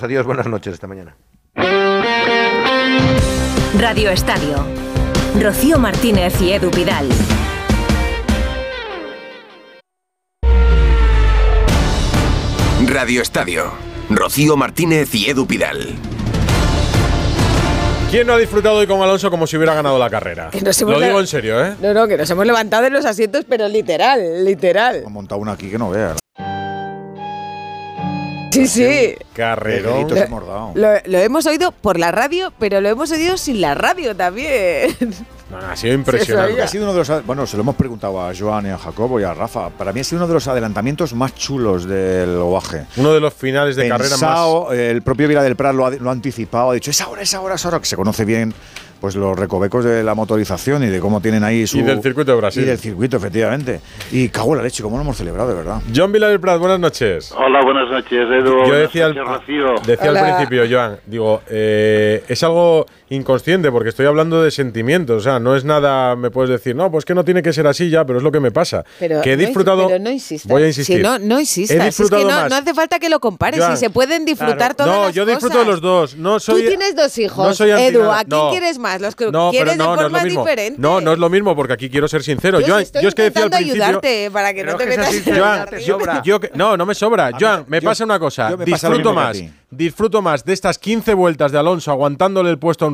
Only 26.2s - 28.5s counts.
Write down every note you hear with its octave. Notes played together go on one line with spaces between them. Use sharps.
G2 D#3 G3 G5
G#5
F#2 D3 F3 G#5